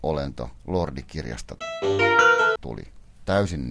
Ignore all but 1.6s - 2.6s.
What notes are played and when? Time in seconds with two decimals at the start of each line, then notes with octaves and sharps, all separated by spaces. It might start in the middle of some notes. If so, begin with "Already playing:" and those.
1.61 E5
1.82 G2 D4
1.99 F4 A#4
2.19 B4 F6 F#6
2.38 A4 E5